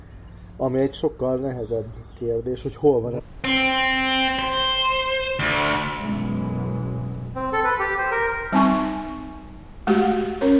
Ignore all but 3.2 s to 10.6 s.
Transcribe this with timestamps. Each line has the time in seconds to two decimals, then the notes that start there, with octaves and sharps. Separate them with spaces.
3.44 C4
4.39 C5
5.39 D2
5.98 B1 F#2 E3 F#3 G#3
7.35 C4
7.53 A4
7.64 B4
7.80 G4
7.98 C5
8.11 A#4
8.52 G3 C4 D#4 G#5 C#6
9.87 G#3 A3 F#4 G4
10.41 C#4 A#4 C#5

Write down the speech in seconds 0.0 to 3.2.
ami egy sokkal nehezebb kérdés, hogy hol van uh-huh.